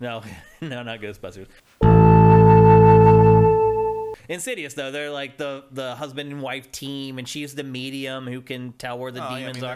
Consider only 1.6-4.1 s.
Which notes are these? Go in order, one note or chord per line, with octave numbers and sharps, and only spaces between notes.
A1 A4 A5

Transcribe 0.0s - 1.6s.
No, no, not Ghostbusters.